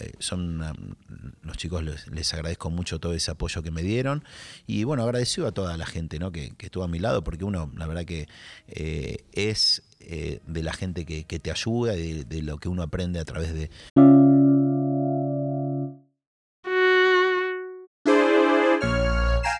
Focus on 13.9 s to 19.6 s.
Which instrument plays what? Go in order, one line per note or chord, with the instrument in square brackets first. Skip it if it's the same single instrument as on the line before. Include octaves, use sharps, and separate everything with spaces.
[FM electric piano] C#3 C#4 F4 D5 E5 F5
[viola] F#4
[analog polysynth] D4 E4 G#4 C5 D5
A#1 C#5 F6
F5 G5 G#5 A#5 C7 E7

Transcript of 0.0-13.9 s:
son los chicos les, les, agradezco mucho todo ese apoyo que me dieron y bueno, agradecido a toda la gente ¿no? que, que estuvo a mi lado, porque uno, la verdad que eh, es eh, de la gente que, que te ayuda, de, de, lo que uno aprende a través de,